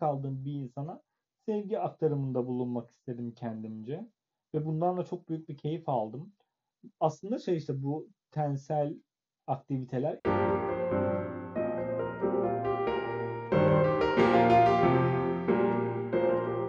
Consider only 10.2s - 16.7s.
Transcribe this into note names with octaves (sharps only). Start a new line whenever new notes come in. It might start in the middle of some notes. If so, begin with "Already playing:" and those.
G2 F3 A#3 G4
G4
C5
G2 F3 C4
A#2 F3 C4 D#5
C5
A#4
A#2 G3 C4 G4
F4
G4
A#2 A#3 A#4
G2 D#3 G3 C5
C5
G4
A#4
A#2 F3 A#3 G4
F4
F4
G4
F2 C3 F3
A#2 G3 A#3
A#2 F3 A#3 C5
A#4
G4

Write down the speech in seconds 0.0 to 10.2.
aldığım bir insana sevgi aktarımında bulunmak istedim kendimce. Ve bundan da çok büyük bir keyif aldım. Aslında şey işte bu tensel aktiviteler